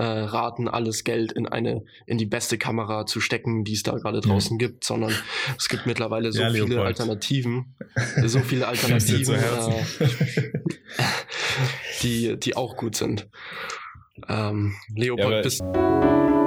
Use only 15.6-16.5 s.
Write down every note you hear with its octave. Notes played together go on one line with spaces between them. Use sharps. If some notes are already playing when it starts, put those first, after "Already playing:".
Already playing: F#2
E4 F#4
C#3
D4 E4
C#3 D4 E4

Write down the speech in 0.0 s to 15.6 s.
raten, alles Geld in eine, in die beste Kamera zu stecken, die es da gerade draußen ja. gibt, sondern es gibt mittlerweile so ja, viele. Alternativen, so viele Alternativen, äh, die, die auch gut sind. Ähm, Leopold, ja, bist